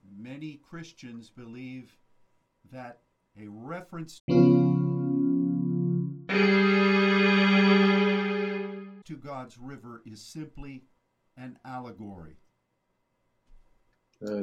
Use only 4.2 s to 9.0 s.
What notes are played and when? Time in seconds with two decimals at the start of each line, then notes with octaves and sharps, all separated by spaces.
4.28 C#3 F3 B3 C#4 F4
6.32 G3 G#4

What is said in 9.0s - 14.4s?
to God's river is simply an allegory. Euh,